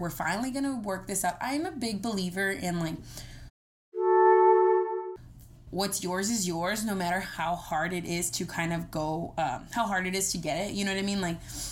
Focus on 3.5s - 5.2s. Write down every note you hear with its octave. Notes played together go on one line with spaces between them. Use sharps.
F#4 A4